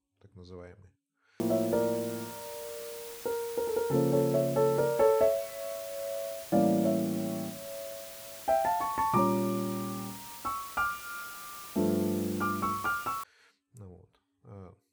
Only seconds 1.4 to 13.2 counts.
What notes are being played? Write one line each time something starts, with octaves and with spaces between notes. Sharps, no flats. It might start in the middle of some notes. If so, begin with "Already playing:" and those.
Already playing: A2 F3 A#3
C#5 E5
A#4 D5
A#4
A#4
A4
A#4
C#3 F3 A#3 C#4 A4
A4 C#5
C#5 E5
A4 C#5
A#4 D5
A4 C#5
C#5 E5
A2 E3 G3 A#3 C#4 D5 F5
C#5 E5
E5 G5
F5 A5
A5 C#6
A5 C#6
A#2 G3 C#4 A#5 D6
C#6 E6
D6 F6
G2 F3 A3
D6 F6
C#6 E6
D6 F6
C#6 E6